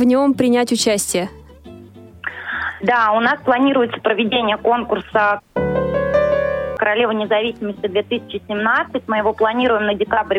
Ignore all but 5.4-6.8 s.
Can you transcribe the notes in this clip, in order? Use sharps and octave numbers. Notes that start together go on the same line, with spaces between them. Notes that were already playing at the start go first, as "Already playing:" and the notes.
D2 D3 F#3 B4
C5
C#5
D5
C#5